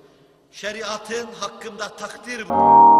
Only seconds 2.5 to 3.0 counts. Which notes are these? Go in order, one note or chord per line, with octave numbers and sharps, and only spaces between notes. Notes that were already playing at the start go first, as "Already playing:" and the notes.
Already playing: G2 A#3 C#4 D#4 A#4
D#3